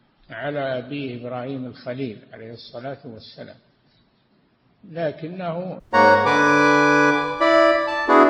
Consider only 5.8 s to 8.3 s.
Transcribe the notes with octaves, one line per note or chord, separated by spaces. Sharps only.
G#2 A#3 C#5 F#5 A#5
D3 B4 G#5 D6
E4 D5 B5
A5
B3 D4 E4 F#4 G#4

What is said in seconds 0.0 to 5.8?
على أبيه إبراهيم الخليل عليه الصلاة والسلام. لكنه